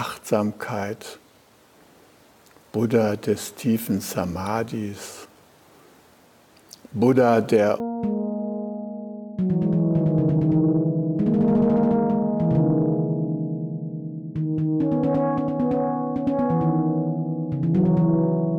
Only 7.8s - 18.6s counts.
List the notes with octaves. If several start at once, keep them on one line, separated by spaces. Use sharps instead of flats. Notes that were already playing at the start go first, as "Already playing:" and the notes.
Already playing: A#3
G#3
F#3
E3
G#3
E3
D#3
D#3
C#3
D#3
D#3
E3
G#3
A#3
G#3
A#3
G#3
A#3
G#3
A#3
G#3
A#3
G#3
G#3
E3
C#3
D#3
D#3
D#3
C#4
B3
C#4
C#4
C#4
C#4
B3
C#4
C#4
C#4
B3
E3
D#3
C#3
E3
F#3
E3
E3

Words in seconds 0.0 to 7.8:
Achtsamkeit, Buddha des tiefen Samadhis, Buddha der